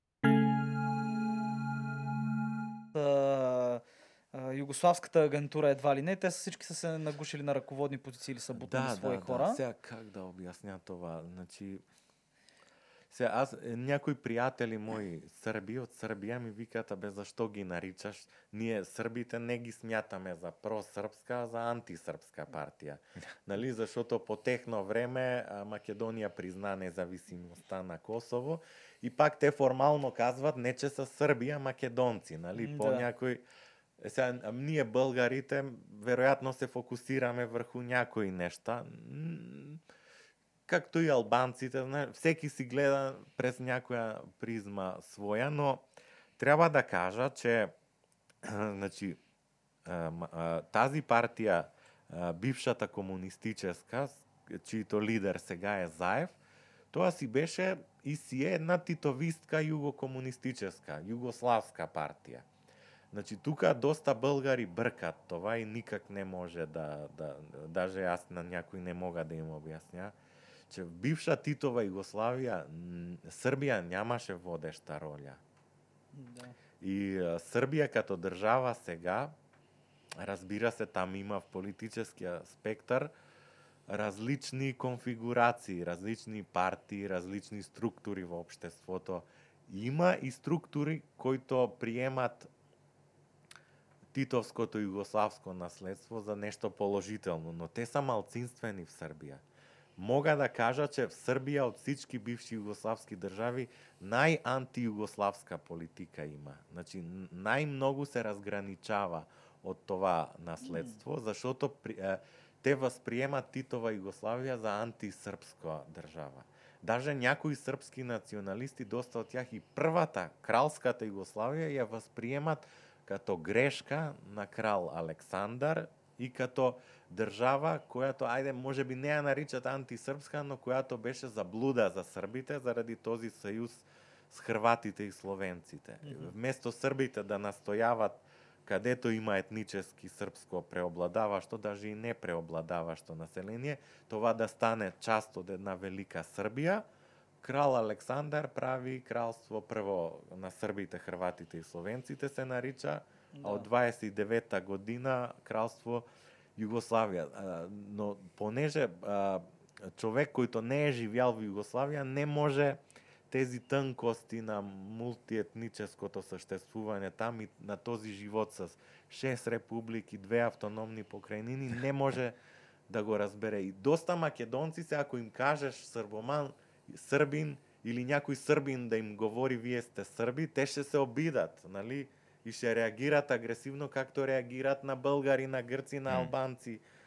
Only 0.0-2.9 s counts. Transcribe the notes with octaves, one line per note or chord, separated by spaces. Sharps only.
C#3 A3 G#5 F6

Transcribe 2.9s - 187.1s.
е, е, югославската агентура едва ли не, те са всички са се нагушили на ръководни позиции или са бутнали да, свои да, хора. Да. Сега как да обясня това? Значи, сега аз, някои приятели мои сърби от Сърбия ми викат, абе защо ги наричаш? Ние сърбите не ги смятаме за просрбска, а за антисрбска партия. нали? Защото по техно време а, Македония призна независимостта на Косово и пак те формално казват не че са сърби, а македонци. Нали? По да. някой е, сега, ние българите вероятно се фокусираме върху някои неща. Както и албанците, всеки си гледа през някоја призма своја, но треба да кажа, че значи, тази партија бившата комунистическа, с- лидер сега е Заев, тоа си беше и си е една титовистка југокомунистическа југославска партија. Значи тука доста българи бркат това и никак не може да, да даже јас на някој не мога да им објасня, че бивша Титова Югославија м, Србија нямаше водеща роля. Да. И Србија като држава сега, разбира се, там има в политическия спектър различни конфигурации, различни партии, различни структури во општеството. Има и структури кои приемат титовското југославско наследство за нешто положително, но те са малцинствени в Србија. Мога да кажа, че в Србија од всички бивши југославски држави најантијугославска политика има. Значи, најмногу се разграничава од това наследство, зашото те восприемат Титова Југославија за антисрпска држава. Даже някои српски националисти, доста од тях и првата кралската Југославија ја восприемат като грешка на крал Александар и като држава којато ајде може би не ја наричат антисрпска, но којато беше заблуда за србите заради този сојуз с хрватите и словенците. Mm -hmm. Вместо србите да настојават кадето има етнически српско преобладаващо, даже и не преобладаващо население, това да стане част од една велика Србија, крал Александар прави кралство прво на србите, хрватите и словенците се нарича, да. а од 29-та година кралство Југославија. Но понеже човек којто не е живеал во Југославија не може тези тънкости на мултиетническото съществување там и на този живот с шест републики, две автономни покрајнини не може да го разбере. И доста македонци се ако им кажеш србоман, србин или някој србин да им говори вие сте срби, те ще се обидат, нали? И ще реагират агресивно както реагират на българи, на грци, на албанци.